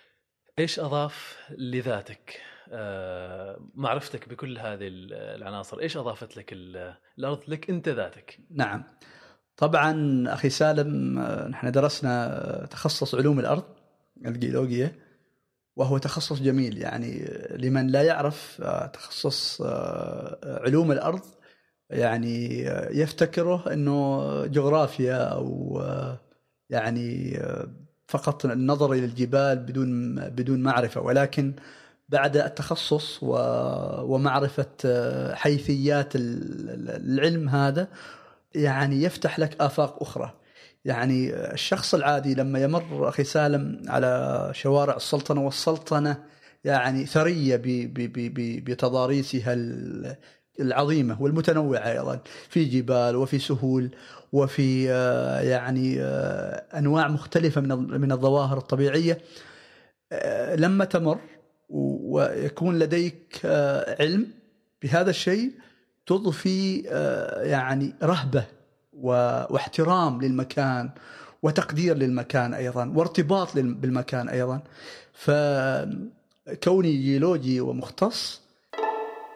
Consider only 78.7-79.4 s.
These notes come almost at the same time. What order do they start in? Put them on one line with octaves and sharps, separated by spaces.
E5 A4 A5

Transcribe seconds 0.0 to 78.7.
إيش أضاف لذاتك؟ آه معرفتك بكل هذه العناصر، إيش أضافت لك الأرض لك أنت ذاتك؟ نعم. طبعا أخي سالم آه، نحن درسنا تخصص علوم الأرض الجيولوجيا وهو تخصص جميل. يعني لمن لا يعرف آه، تخصص آه، علوم الأرض يعني يفتكره إنه جغرافيا أو يعني فقط النظر إلى الجبال بدون بدون معرفة. ولكن بعد التخصص ومعرفة حيثيات العلم هذا يعني يفتح لك آفاق أخرى. يعني الشخص العادي لما يمر أخي سالم على شوارع السلطنة والسلطنة يعني ثرية بتضاريسها العظيمة والمتنوعة أيضا في جبال وفي سهول وفي آه، يعني آه، أنواع مختلفة من من الظواهر الطبيعية. آه، لما تمر ويكون لديك علم بهذا الشيء تضفي يعني رهبة واحترام للمكان وتقدير للمكان أيضا وارتباط بالمكان أيضا. فكوني جيولوجي ومختص